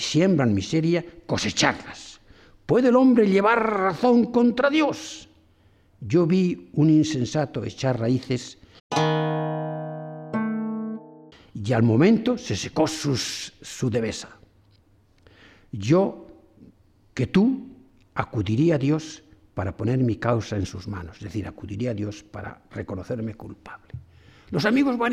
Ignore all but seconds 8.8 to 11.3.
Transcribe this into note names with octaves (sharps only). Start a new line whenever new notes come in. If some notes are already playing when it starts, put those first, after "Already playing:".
D#3 B3 F5 G#5
A3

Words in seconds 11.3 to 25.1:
y al momento se secó su devesa. Yo, que tú, acudiría a Dios para poner mi causa en sus manos, es decir, acudiría a Dios para reconocerme culpable. Los amigos van